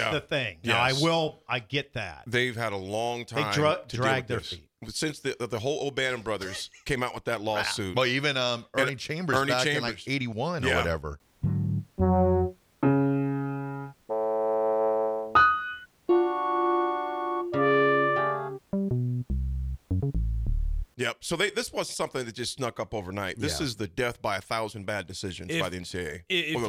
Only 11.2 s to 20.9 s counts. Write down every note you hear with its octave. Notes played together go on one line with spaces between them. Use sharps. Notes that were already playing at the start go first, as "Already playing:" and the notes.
G#2 D3 F#3
F2 F#3
C#3
A2
D#6 F#6
D4 F4 F#4 C#6
C#3 D5
A3 G4 G#4 F5
G3
B2
C2
F#2
C#3
A1
D1